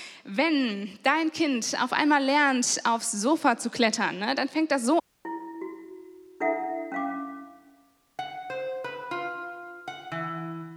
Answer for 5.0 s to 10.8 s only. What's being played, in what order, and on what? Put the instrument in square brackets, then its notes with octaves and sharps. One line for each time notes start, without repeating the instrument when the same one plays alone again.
[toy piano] E4
F#4
D4 E4 A4 E5 F#5
C#4 F5 D6
[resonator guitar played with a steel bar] F#5
C5
B4
F4
F#5
E3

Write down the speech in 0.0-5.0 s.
Wenn dein Kind auf einmal lernt, aufs Sofa zu klettern, ne, dann fängt das so